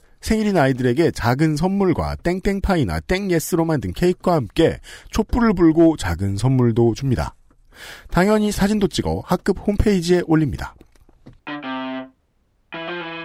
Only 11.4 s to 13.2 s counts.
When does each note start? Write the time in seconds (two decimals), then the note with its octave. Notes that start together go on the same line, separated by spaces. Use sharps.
11.48 D3
11.64 C3
12.74 E3
12.87 F3
13.01 E3